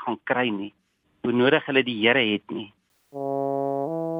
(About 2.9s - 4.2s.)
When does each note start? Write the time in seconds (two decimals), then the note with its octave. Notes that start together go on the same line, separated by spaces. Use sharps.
3.15 C#3
3.87 E3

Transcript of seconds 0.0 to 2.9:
gaan kry nie. Hoe nodig hulle die Here het nie.